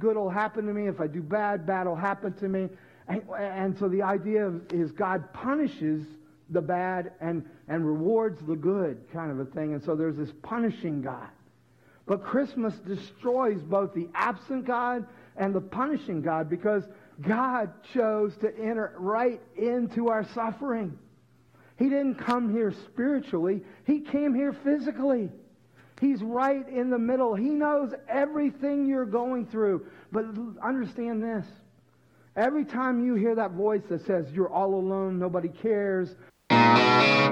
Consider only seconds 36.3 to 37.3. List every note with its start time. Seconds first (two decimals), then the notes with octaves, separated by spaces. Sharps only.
36.51 A#2 G#3 B3 D#4
36.75 B2
37.00 C#3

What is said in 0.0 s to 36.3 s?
good will happen to me. If I do bad, bad will happen to me. And, and so the idea is God punishes the bad and, and rewards the good kind of a thing. And so there's this punishing God. But Christmas destroys both the absent God and the punishing God because God chose to enter right into our suffering. He didn't come here spiritually. He came here physically. He's right in the middle. He knows everything you're going through. But understand this. Every time you hear that voice that says you're all alone, nobody cares,